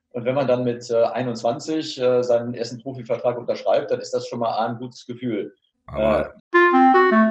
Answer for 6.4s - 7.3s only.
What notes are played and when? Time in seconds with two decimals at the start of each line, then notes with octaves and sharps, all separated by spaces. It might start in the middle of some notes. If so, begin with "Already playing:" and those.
6.54 F4
6.73 C4
6.94 F#4
7.12 A3